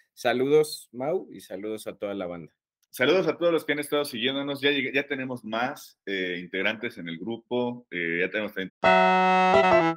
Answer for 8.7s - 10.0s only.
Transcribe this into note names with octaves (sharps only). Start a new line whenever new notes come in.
F#3 E5
G3 E5
F#3
F3 E5
E3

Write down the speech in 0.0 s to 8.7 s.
Saludos, Mau, y saludos a toda la banda. Saludos a todos los que han estado siguiéndonos. Ya, ya tenemos más eh, integrantes en el grupo, eh, ya tenemos